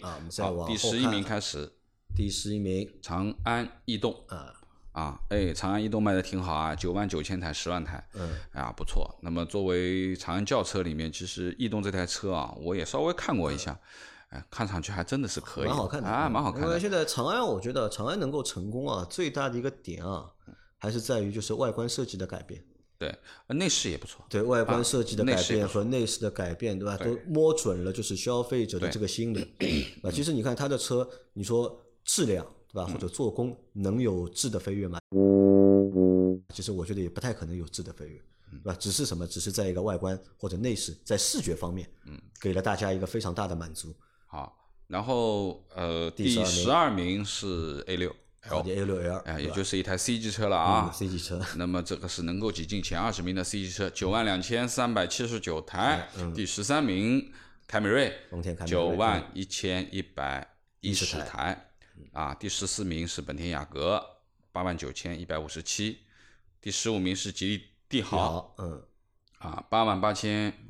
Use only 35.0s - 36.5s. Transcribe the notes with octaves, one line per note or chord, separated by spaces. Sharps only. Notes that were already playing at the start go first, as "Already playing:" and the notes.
G2
F#2